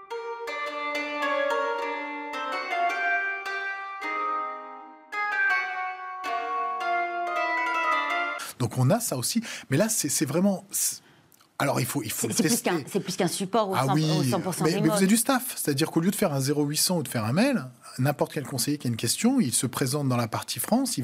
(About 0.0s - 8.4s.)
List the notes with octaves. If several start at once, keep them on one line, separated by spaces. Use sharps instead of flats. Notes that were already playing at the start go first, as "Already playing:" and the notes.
Already playing: G4
A#4
D4 D5
D4 D5
D4 D5
C#4 C#5
A#4
G4
D4
C4 C5
F#4 F#5
F4 F5
G4 G5
G4 G5
C4 D#4 G#4
G#4 G#5
G4 G5
F#4 F#5
A#3 D4 F#4
F4 F5
D#5
E4 E5
F#5
F5
E5
D#5
D4 D5
F4 F5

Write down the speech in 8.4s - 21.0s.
Donc on a ça aussi. Mais là, c'est vraiment... Alors il faut, il faut tester. C'est plus qu'un support au, ah 100%, oui, mais, mais, vous avez du staff. C'est-à-dire qu'au lieu de faire un 0800 ou de faire un mail, n'importe quel conseiller qui a une question, il se présente dans la partie France, il